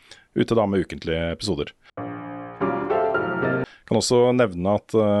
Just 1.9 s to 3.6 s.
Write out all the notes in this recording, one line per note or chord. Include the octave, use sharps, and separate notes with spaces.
A#1
D#2 B2 G3 C#4 F4 D6
F#4 G4 A4 C5 E5 F5
F1 A2 F#3 F6
C3 A#3 D#5 A6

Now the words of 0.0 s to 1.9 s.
ute da med ukentlige episoder.